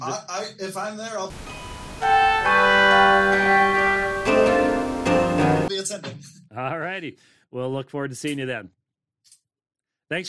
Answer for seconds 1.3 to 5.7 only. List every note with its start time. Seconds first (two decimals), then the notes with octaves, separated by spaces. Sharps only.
1.47 D#5 B5
2.02 A4 F#5 G5 C6
2.45 G3 B4 G#5 C#6 D#6 G6 A6
2.90 G4 F5 A#5
3.32 D#4 F#4 G4 G5 B6
3.75 G4 A#4 E5
4.25 G3 A3 C4 D4 D#4
4.46 A#3 F4 A4
5.05 G2 F3 C4 D4 A#5
5.38 D#3 F#3 B3 C#4